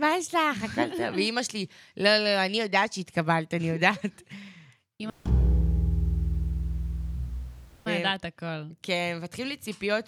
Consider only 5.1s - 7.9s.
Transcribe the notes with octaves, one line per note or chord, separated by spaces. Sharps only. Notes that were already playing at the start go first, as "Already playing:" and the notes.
B1 E2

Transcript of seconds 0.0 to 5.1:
מה יש לך? הכל טוב. ואימא שלי, לא, לא, אני יודעת שהתקבלת, אני יודעת. אמא